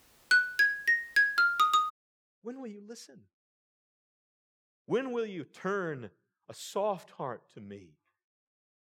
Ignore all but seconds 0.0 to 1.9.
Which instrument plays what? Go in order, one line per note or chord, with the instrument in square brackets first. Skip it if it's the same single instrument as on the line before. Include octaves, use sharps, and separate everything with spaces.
[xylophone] F#6
G#6
A#6
G#6
F6
D#6
D#6